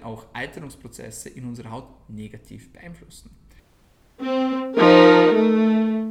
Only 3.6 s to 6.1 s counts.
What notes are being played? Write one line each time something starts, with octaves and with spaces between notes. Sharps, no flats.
C4
F3 D#4 A#4
A3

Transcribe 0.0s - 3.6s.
auch Alterungsprozesse in unserer Haut negativ beeinflussen.